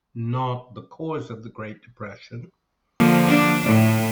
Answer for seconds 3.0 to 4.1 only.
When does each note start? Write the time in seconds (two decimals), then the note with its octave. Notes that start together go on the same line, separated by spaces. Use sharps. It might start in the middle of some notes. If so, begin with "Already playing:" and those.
Already playing: D3 F3 A#3
3.28 D4
3.63 A2 A3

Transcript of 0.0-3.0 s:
not the cause of the Great Depression.